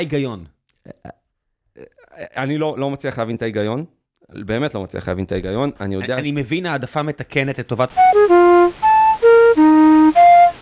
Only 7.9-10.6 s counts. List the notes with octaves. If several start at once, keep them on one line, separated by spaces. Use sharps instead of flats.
F#5
G#4
F4
A5
A#4
D#4
F5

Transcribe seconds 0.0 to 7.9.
ההיגיון? אני לא, לא מצליח להבין את ההיגיון, באמת לא מצליח להבין את ההיגיון, אני יודע, אני מבין העדפה מתקנת לטובת